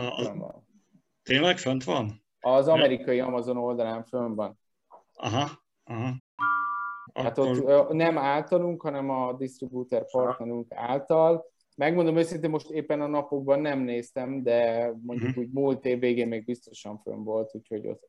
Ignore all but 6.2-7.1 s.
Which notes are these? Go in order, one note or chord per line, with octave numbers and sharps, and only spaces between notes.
B5 D6 F6